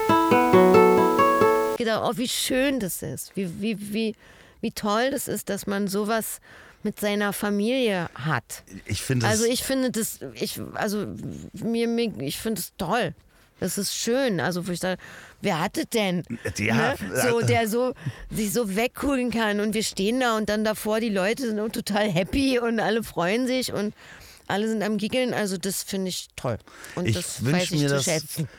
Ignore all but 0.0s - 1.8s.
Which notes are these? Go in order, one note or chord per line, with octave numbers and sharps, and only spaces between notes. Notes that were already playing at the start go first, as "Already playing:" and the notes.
Already playing: A4
E4
B3
F#3
A4
E4
C#5
A4